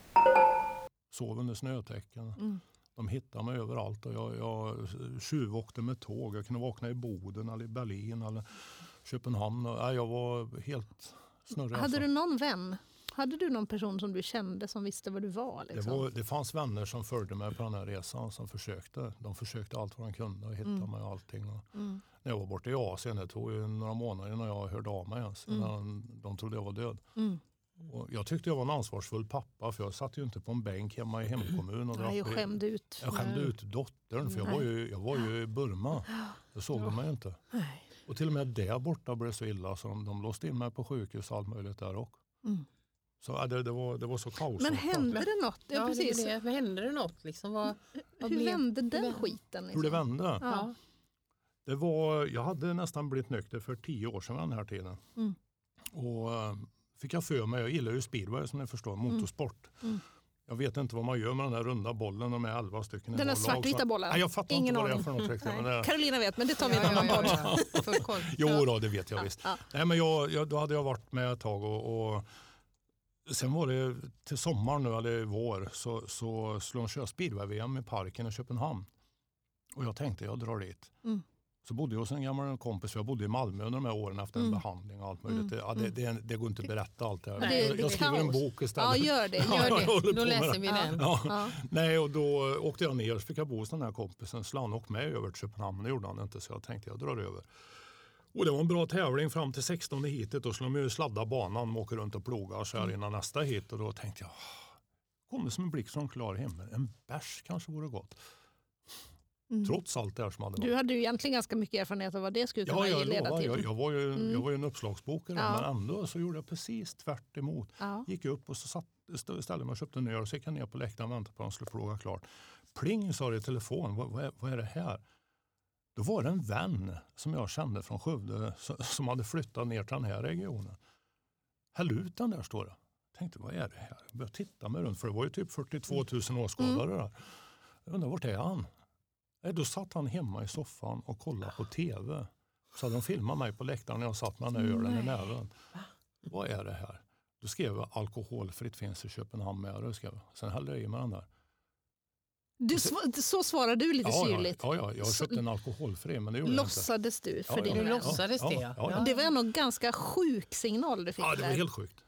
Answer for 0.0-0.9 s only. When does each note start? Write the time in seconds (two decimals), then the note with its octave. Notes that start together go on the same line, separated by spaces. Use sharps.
0.16 A#5
0.26 C5
0.36 A5